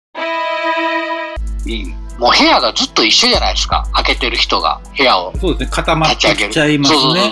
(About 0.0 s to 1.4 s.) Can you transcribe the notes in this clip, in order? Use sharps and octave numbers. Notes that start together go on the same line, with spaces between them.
E4 D#5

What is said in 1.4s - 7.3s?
いもう部屋がずっと一緒じゃないですか。開けてる人が部屋をそうですね、固まっ立ちゃいますそうそうね。